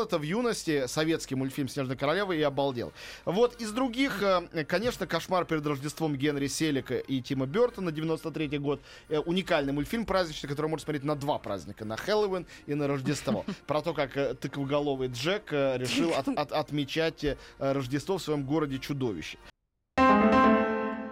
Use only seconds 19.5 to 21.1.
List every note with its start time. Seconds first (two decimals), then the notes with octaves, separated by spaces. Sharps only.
19.98 C4
20.09 G#3
20.21 A3
20.32 C4
20.44 A3